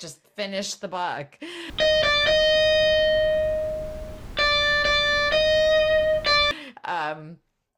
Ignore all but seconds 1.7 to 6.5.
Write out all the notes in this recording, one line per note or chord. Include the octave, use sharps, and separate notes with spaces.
D#5
D5
D#5
D5
D5
D#5
D5